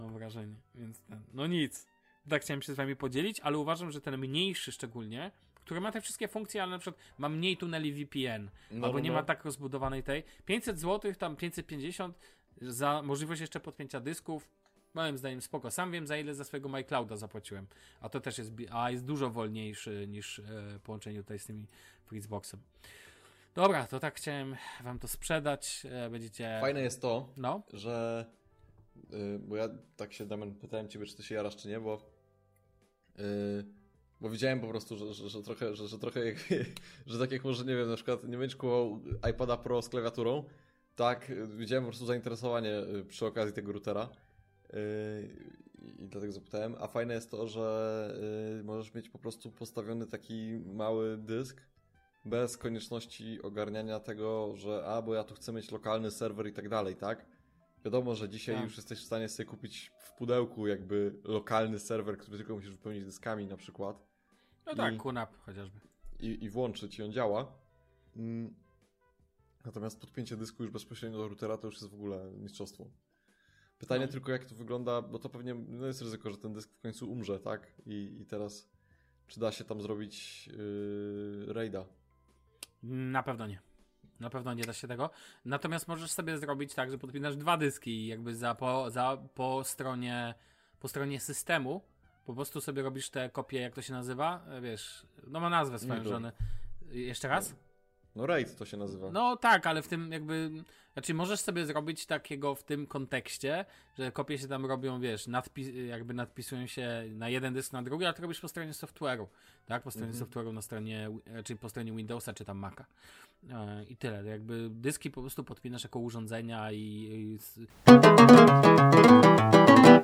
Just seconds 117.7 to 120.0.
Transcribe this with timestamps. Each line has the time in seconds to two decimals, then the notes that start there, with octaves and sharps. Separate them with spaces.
117.87 C#3 B3
118.03 E3 G#3 A3
118.18 C#3 A#3
118.29 B3
118.33 E3 G#3 A#3
118.47 C#3
118.63 E3 G#3
118.78 C#3
118.92 E3 G#3
119.04 A#3
119.08 A2 B3
119.23 E3 G3
119.38 A2
119.53 E3 G3
119.67 A2 C#4
119.76 C4
119.83 E3 G3 B3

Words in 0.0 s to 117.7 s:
Mam wrażenie. Więc ten, no nic. Tak chciałem się z wami podzielić, ale uważam, że ten mniejszy szczególnie, który ma te wszystkie funkcje, ale na przykład ma mniej tuneli VPN, No, albo nie no. ma tak rozbudowanej tej. 500 zł, tam 550 za możliwość jeszcze podpięcia dysków. Moim zdaniem spoko. Sam wiem za ile za swojego MyClouda zapłaciłem. A to też jest, a jest dużo wolniejszy niż e, połączenie tutaj z tymi Fritzboxem. Dobra, to tak chciałem wam to sprzedać. E, będziecie... Fajne jest to, No, że. y, bo ja tak się, Damian, pytałem ciebie, czy ty się jarasz, czy nie, bo. y, bo widziałem po prostu, że, że, że trochę, że, że trochę jak, że tak jak może, nie wiem, na przykład nie będziesz kupował iPada Pro z klawiaturą, tak, widziałem po prostu zainteresowanie y, przy okazji tego routera. y, I dlatego zapytałem. A fajne jest to, że y, możesz mieć po prostu postawiony taki mały dysk, bez konieczności ogarniania tego, że a, bo ja tu chcę mieć lokalny serwer i tak dalej, tak? Wiadomo, że dzisiaj Tak. już jesteś w stanie sobie kupić w pudełku jakby lokalny serwer, który tylko musisz wypełnić dyskami na przykład no tak, QNAP chociażby. i, i włączyć i on działa. Mm. Natomiast podpięcie dysku już bezpośrednio do routera to już jest w ogóle mistrzostwo. Pytanie No. tylko jak to wygląda, bo to pewnie no jest ryzyko, że ten dysk w końcu umrze, tak? I, i teraz czy da się tam zrobić yy, raida? Na pewno nie. Na pewno nie da się tego. Natomiast możesz sobie zrobić tak, że podpinasz dwa dyski jakby za po, za, po stronie po stronie systemu po prostu sobie robisz te kopie, jak to się nazywa? E, Wiesz, no ma nazwę swoją Mikro. żonę. Jeszcze raz? No raid to się nazywa. No tak, ale w tym jakby, znaczy możesz sobie zrobić takiego w tym kontekście, że kopie się tam robią, wiesz, nadpis, jakby nadpisują się na jeden dysk, na drugi, ale to robisz po stronie software'u, tak? Po stronie software'u na stronie, e, czyli po stronie Windowsa czy tam Maca. E, I tyle. Jakby dyski po prostu podpinasz jako urządzenia i, i